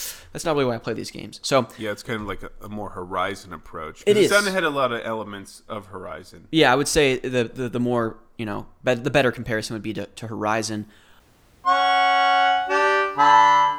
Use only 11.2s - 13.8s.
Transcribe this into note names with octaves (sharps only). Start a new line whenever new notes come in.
C#4 F#5 C#6
D4 G4
D3 A4 B5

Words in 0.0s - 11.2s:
that's not really why I play these games. So yeah it's kind of like a, a more horizon approach. It it is. sounded had a lot of elements of horizon Yeah, I would say the the, the more you know, bet the better comparison would be to, to Horizon.